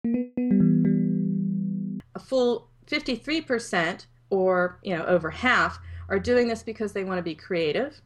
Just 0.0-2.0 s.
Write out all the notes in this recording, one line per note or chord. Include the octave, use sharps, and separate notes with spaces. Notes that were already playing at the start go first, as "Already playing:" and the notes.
A#3
B3
B3
G3
E3
G3